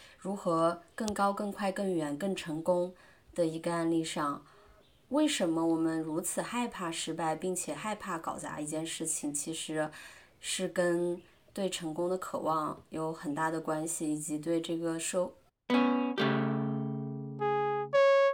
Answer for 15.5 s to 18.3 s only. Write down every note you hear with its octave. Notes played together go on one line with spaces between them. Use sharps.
B3 C#4
C#3 A3 G4
G#4
C#5